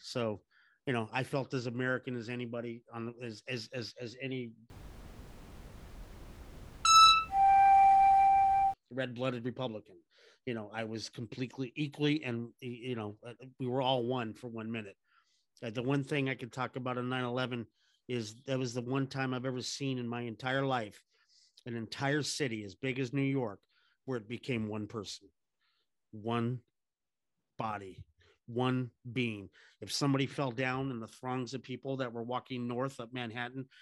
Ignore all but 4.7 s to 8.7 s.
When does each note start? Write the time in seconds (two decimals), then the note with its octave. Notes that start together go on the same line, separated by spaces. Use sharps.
6.85 E6
7.29 G5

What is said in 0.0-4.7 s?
So you know, I felt as American as anybody on as as as, as any